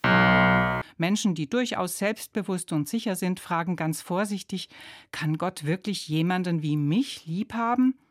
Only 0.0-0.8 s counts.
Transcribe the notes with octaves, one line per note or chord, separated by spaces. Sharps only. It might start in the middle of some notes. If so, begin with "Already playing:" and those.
B1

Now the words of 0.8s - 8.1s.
Menschen, die durchaus selbstbewusst und sicher sind, fragen ganz vorsichtig, kann Gott wirklich jemanden wie mich lieb haben?